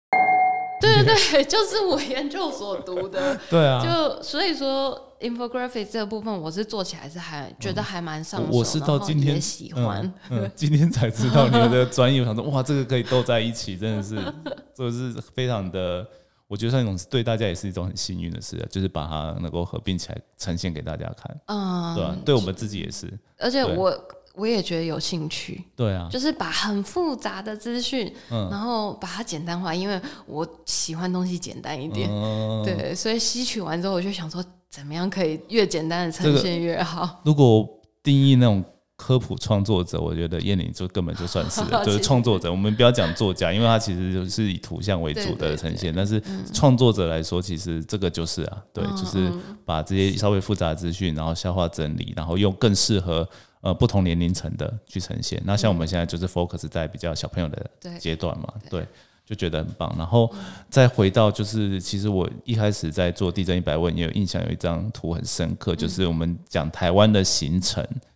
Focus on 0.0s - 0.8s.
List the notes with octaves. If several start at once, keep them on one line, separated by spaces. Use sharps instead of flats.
F#5